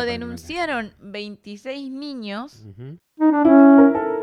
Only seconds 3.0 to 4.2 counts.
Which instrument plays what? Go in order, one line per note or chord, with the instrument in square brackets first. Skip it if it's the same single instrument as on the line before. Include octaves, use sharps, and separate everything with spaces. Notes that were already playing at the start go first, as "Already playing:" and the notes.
[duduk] D#4
D4
[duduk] C#4 [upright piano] E4
[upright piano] A#4
A4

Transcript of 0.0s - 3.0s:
Lo denunciaron 26 niños